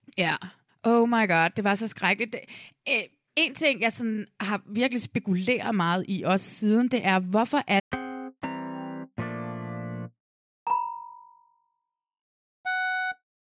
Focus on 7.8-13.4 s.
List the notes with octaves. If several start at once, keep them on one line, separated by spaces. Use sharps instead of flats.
C4 G#4 F#5 G5
E3 G3 C4 A#5
A#2 F3 A3 A#3 D4 D5
A#5 B5
F#5